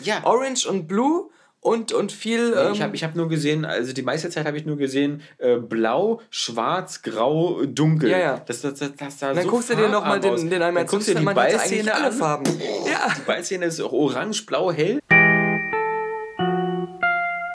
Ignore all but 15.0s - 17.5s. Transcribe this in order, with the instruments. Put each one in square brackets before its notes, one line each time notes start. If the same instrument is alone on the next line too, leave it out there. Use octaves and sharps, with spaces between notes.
[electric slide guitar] E3 G#3 G4 [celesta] A#6 D7
[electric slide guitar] A4
F3 F#4
F5